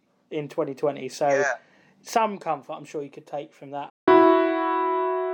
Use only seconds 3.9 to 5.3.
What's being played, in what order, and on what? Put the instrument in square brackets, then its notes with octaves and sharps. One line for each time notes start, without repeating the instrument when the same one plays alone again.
[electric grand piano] E4 F#4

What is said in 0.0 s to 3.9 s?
in 2020. So yeah. some comfort I'm sure you could take from that.